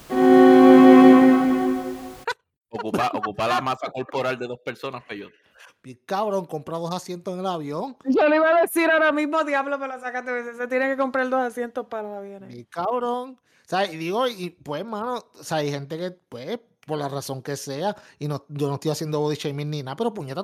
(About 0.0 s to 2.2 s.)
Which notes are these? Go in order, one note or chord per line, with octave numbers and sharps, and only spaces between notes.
C4 F#4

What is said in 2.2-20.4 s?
Ocupa, ocupa la masa corporal de dos personas, Pello. Y cabrón, compra dos asientos en el avión. Yo le iba a decir ahora mismo, diablo, me lo sacaste. Se tiene que comprar dos asientos para el avión. Mi cabrón. O sea, y digo, y pues, mano, o sea, hay gente que, pues, por la razón que sea, y no, yo no estoy haciendo body shaming ni nada, pero puñeta,